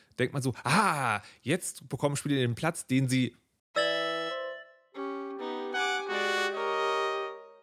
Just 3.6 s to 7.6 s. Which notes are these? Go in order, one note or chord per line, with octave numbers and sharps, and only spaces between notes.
E3 D5 E5 E6 A6 F#7
C5
C#4 G4
B3 D#4
F#5 G#5 D6
G#3 F#4 D5
A#4 C#5 D#5